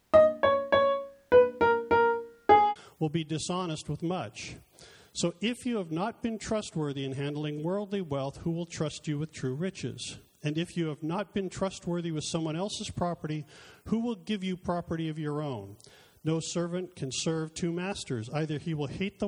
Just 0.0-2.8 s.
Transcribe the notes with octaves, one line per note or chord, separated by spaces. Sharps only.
D#5
C#5
C#5
B4
A#4
A#4
G#4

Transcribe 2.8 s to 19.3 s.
will be dishonest with much. So if you have not been trustworthy in handling worldly wealth, who will trust you with true riches? And if you have not been trustworthy with someone else's property, who will give you property of your own? No servant can serve two masters. Either he will hate the